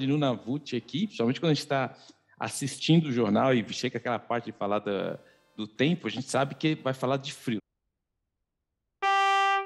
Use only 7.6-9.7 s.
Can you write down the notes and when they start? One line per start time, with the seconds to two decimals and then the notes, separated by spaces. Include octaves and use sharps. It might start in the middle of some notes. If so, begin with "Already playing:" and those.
9.03 G4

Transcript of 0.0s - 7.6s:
de Nunavut aqui, principalmente quando a gente está assistindo o jornal e chega aquela parte de falar da, do tempo, a gente sabe que vai falar de frio.